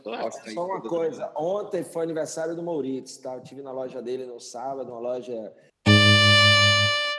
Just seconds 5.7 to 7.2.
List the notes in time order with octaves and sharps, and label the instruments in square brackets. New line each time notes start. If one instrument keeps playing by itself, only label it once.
[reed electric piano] G#2 [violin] D5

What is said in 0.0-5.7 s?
Tô... Só uma coisa. Ontem foi aniversário do Maurício, tá? Eu tive na loja dele no sábado, uma loja